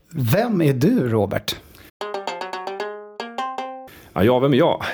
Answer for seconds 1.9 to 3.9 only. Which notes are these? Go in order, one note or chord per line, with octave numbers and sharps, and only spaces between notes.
G#3
G3
F3
F#3
F#3
G3
G#3
A#3
C4
C4